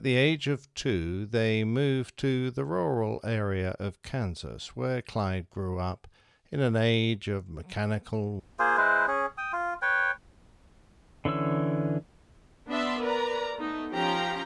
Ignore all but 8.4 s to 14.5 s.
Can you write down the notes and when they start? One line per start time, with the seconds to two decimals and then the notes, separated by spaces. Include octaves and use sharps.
8.59 A#3 F4 G#4 C5
8.77 G#3 E4 B4 C5
9.08 C#4 G#4
9.37 G5 D#6
9.53 F4
9.82 B4 C#5 G5
11.25 D3 E3 C#4 E6
12.69 B3 D4 D5 E5 C6
13.01 A#4 B4 D5 A#5
13.56 A3 B3 D#4
13.92 F3 C#4 G4 F5 G5 A#5